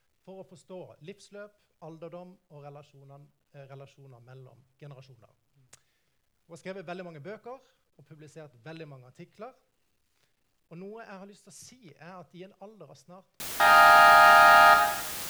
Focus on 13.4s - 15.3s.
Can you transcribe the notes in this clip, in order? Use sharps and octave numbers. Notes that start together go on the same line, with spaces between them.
D#5 F5 G5 G#5 A#5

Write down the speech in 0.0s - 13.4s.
for å forstå livsløp, alderdom og relasjoner, eh, relasjoner mellom generasjoner. Hun har skrevet veldig mange bøker og publisert veldig mange artikler. Og noe jeg har lyst til å si er at I en alder av snart